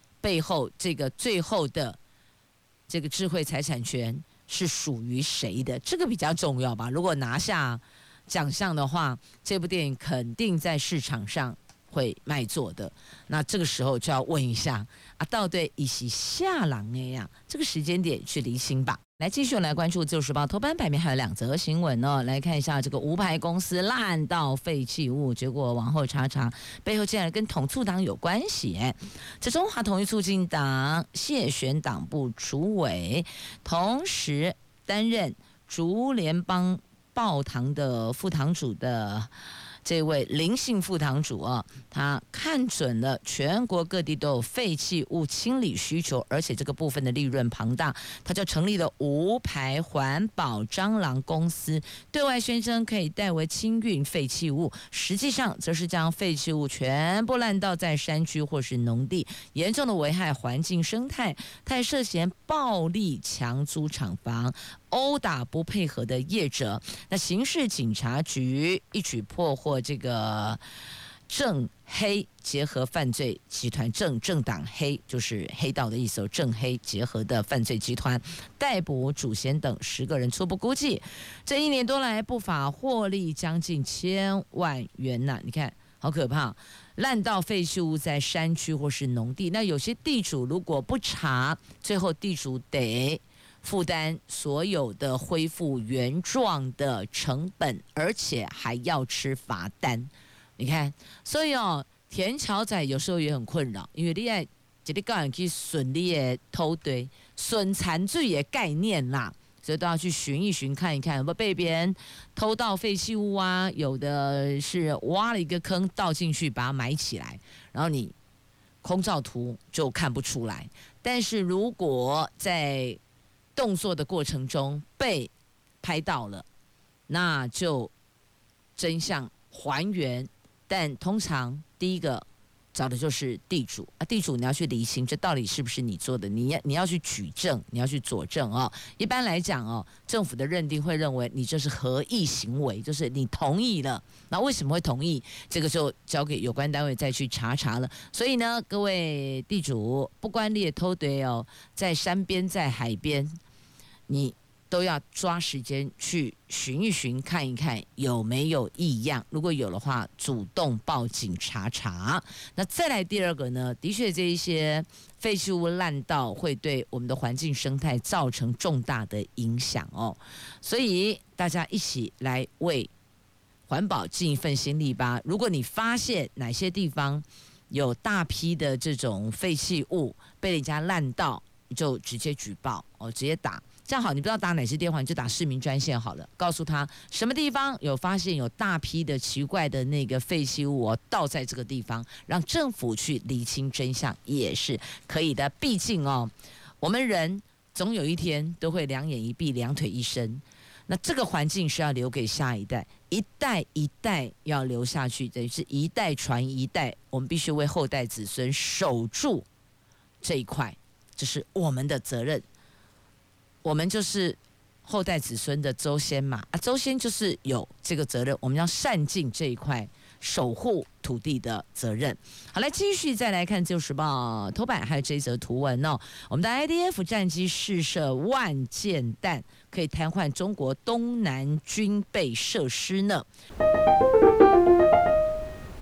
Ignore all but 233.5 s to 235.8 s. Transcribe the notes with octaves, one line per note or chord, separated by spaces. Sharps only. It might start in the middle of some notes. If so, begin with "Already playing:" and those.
D#5
D#5
G5
C5
A4
G4
A4
G4
F4
F4
D#5
F5
D#5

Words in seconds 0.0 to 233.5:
背后这个最后的这个智慧财产权是属于谁的？这个比较重要吧。如果拿下奖项的话，这部电影肯定在市场上会卖座的。那这个时候就要问一下啊，到底以及下郎那样，这个时间点去厘清吧。来继续来关注《自由时报》头版版面还有两则新闻哦，来看一下这个无牌公司烂到废弃物，结果往后查查，背后竟然跟统促党有关系。这中华统一促进党谢选党部主委，同时担任竹联帮报堂的副堂主的这位林姓副堂主啊，他看准了全国各地都有废弃物清理需求，而且这个部分的利润庞大，他就成立了无牌环保蟑螂公司，对外宣称可以代为清运废弃物，实际上则是将废弃物全部烂倒在山区或是农地，严重的危害环境生态。他还涉嫌暴力强租厂房。殴打不配合的业者，那刑事警察局一举破获这个正黑结合犯罪集团，正政党黑就是黑道的意思，正黑结合的犯罪集团，逮捕主嫌等十个人，初步估计这一年多来不法获利将近千万元呐！你看，好可怕，滥倒废弃物在山区或是农地，那有些地主如果不查，最后地主得。负担所有的恢复原状的成本，而且还要吃罚单。你看，所以哦，田桥仔有时候也很困扰，因为你爱这里高人去损你的土地，损残罪的概念啦，所以都要去寻一寻，看一看有没有被别人偷到废弃物啊。有的是挖了一个坑倒进去，把它埋起来，然后你空照图就看不出来。但是如果在动作的过程中被拍到了，那就真相还原。但通常第一个找的就是地主啊，地主你要去厘清这到底是不是你做的，你要你要去举证，你要去佐证哦。一般来讲哦，政府的认定会认为你这是合意行为，就是你同意了。那为什么会同意？这个就交给有关单位再去查查了。所以呢，各位地主，不管你也偷对哦，在山边，在海边。你都要抓时间去寻一寻，看一看有没有异样。如果有的话，主动报警查查。那再来第二个呢？的确，这一些废弃物滥倒会对我们的环境生态造成重大的影响哦。所以大家一起来为环保尽一份心力吧。如果你发现哪些地方有大批的这种废弃物被人家滥倒，就直接举报哦，直接打。这样好，你不知道打哪些电话，你就打市民专线好了。告诉他什么地方有发现有大批的奇怪的那个废弃物哦，倒在这个地方，让政府去厘清真相也是可以的。毕竟哦，我们人总有一天都会两眼一闭、两腿一伸，那这个环境是要留给下一代，一代一代要留下去，等于是一代传一代。我们必须为后代子孙守住这一块，这是我们的责任。我们就是后代子孙的祖先嘛，啊，祖先就是有这个责任，我们要善尽这一块守护土地的责任。好，来继续再来看《自由时报》头版，还有这一则图文哦。我们的 IDF 战机试射万箭弹，可以瘫痪中国东南军备设施呢。